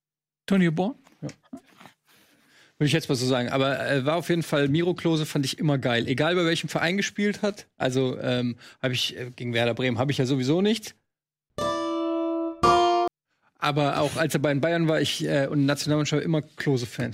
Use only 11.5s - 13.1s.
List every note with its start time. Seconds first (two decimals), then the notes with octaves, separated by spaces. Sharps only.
11.58 E4 D5
12.63 F4 A#4 B5 D6